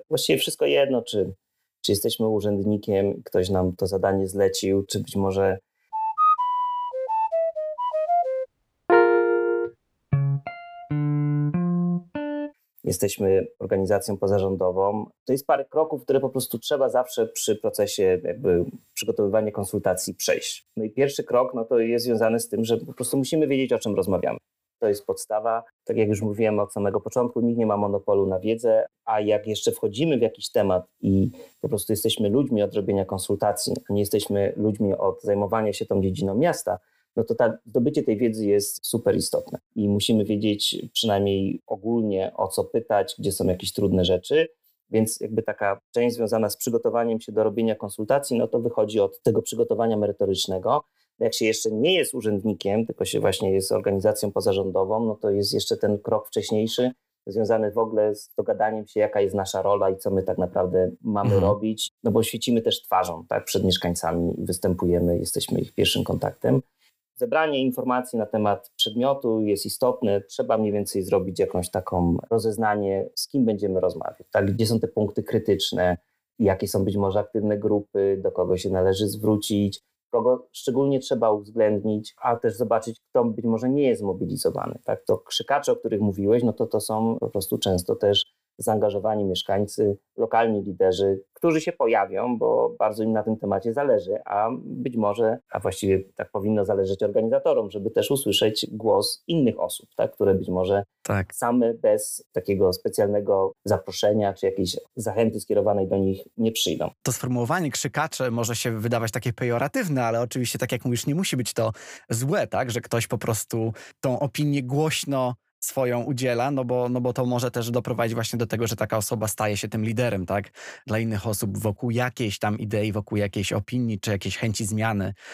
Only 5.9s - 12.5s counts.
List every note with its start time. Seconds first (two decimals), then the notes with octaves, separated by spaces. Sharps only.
5.93 A5
6.17 D#6
6.38 B5
6.92 C5
7.08 A5
7.31 E5
7.55 D#5
7.78 B5
7.93 D#5
8.08 F5
8.24 C5
8.90 F4 G#4 A#4 F6
10.13 C#3
10.47 F5
10.91 D3
11.54 F3
12.15 D4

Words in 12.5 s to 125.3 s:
jesteśmy organizacją pozarządową. To jest parę kroków, które po prostu trzeba zawsze przy procesie jakby przygotowywania konsultacji przejść. No i pierwszy krok no to jest związany z tym, że po prostu musimy wiedzieć, o czym rozmawiamy. to jest podstawa. Tak jak już mówiłem od samego początku, nikt nie ma monopolu na wiedzę, a jak jeszcze wchodzimy w jakiś temat i po prostu jesteśmy ludźmi od robienia konsultacji, nie jesteśmy ludźmi od zajmowania się tą dziedziną miasta, no to ta, zdobycie tej wiedzy jest super istotne. I musimy wiedzieć przynajmniej ogólnie o co pytać, gdzie są jakieś trudne rzeczy. Więc jakby taka część związana z przygotowaniem się do robienia konsultacji, no to wychodzi od tego przygotowania merytorycznego. Jak się jeszcze nie jest urzędnikiem, tylko się właśnie jest organizacją pozarządową, no to jest jeszcze ten krok wcześniejszy, związany w ogóle z dogadaniem się, jaka jest nasza rola i co my tak naprawdę mamy mhm. robić, no bo świecimy też twarzą, tak, przed mieszkańcami, występujemy, jesteśmy ich pierwszym kontaktem zebranie informacji na temat przedmiotu jest istotne. Trzeba mniej więcej zrobić jakąś taką rozeznanie, z kim będziemy rozmawiać, tak? gdzie są te punkty krytyczne, jakie są być może aktywne grupy, do kogo się należy zwrócić, kogo szczególnie trzeba uwzględnić, a też zobaczyć, kto być może nie jest zmobilizowany. Tak? To krzykacze, o których mówiłeś, no to to są po prostu często też zaangażowani mieszkańcy, lokalni liderzy, którzy się pojawią, bo bardzo im na tym temacie zależy, a być może, a właściwie tak powinno zależeć organizatorom, żeby też usłyszeć głos innych osób, tak, które być może tak. same bez takiego specjalnego zaproszenia czy jakiejś zachęty skierowanej do nich nie przyjdą. To sformułowanie krzykacze może się wydawać takie pejoratywne, ale oczywiście, tak jak mówisz, nie musi być to złe, tak, że ktoś po prostu tą opinię głośno swoją udziela, no bo, no bo to może też doprowadzić właśnie do tego, że taka osoba staje się tym liderem, tak? Dla innych osób wokół jakiejś tam idei, wokół jakiejś opinii, czy jakiejś chęci zmiany